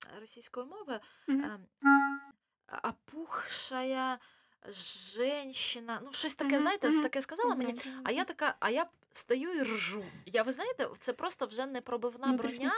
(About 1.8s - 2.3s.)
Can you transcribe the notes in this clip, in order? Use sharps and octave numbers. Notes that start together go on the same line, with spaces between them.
C#4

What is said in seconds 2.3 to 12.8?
е, опухшая женщина, ну щось таке, знаєте, ось таке сказала мені. А я така, а я стою і ржу. Я ви знаєте, це просто вже не пробивна Внутрішня броня.